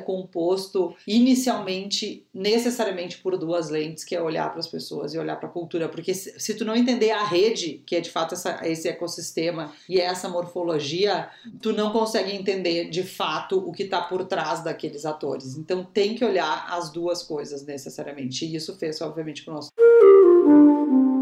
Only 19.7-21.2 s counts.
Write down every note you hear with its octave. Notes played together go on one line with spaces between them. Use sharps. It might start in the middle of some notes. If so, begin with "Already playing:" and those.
A#4
G4
F4
D4
C4